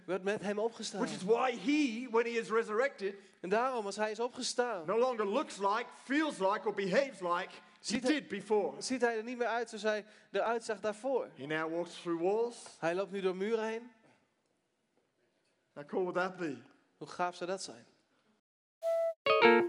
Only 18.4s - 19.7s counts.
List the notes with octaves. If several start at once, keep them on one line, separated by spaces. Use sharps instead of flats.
E5
A4 C#5 D#5
A#3 F4 A4 A#4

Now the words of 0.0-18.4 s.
werd met hem opgestaan. Which is why he, when he is resurrected, En daarom, als hij is opgestaan, no longer looks like, feels like, or behaves like Ziet hij- did before. ziet hij er niet meer uit zoals hij eruit zag daarvoor. He now walks through walls. Hij loopt nu door muren heen. How cool would that be? Hoe gaaf zou dat zijn?